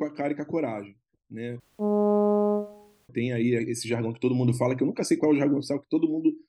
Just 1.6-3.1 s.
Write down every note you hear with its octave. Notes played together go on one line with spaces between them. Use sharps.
G#3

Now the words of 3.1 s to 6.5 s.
Tem aí esse jargão que todo mundo fala, que eu nunca sei qual é o jargão oficial, que todo mundo